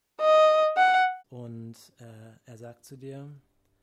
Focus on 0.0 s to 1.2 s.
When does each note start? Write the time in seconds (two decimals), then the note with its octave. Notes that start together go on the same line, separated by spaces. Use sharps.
0.20 D#5
0.77 F#5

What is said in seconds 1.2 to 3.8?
Und äh, er sagt zu dir